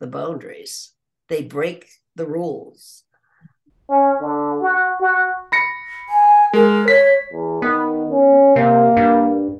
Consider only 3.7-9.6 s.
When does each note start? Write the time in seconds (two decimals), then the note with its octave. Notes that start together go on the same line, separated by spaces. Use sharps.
3.90 C#4
4.20 D3
4.61 F#4
5.00 F#4
5.52 B5 A#6 C#7
6.09 G#5
6.53 G#3 A#4
6.88 C#5 B6
7.33 E2
7.62 D#3 B3
8.11 C#4
8.56 C3 A#3
8.97 G2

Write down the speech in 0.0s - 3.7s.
the boundaries. They break the rules.